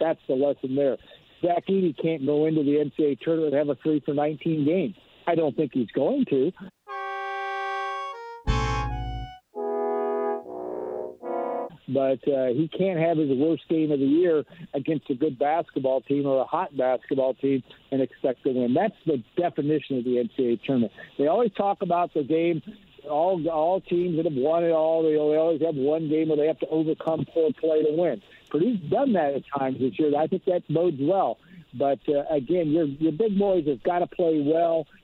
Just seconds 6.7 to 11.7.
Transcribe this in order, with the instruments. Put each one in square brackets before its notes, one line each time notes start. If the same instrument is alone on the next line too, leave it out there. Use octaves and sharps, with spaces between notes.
[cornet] G4 [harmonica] C#5
[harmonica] A#4
[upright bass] A1 B2 [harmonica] C4 C#4 A4 [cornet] G#5
[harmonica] F#5
[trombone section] B3 E4 F#4 G#4
B1 G#2
F3 A#3 B3 C#4 E4 F4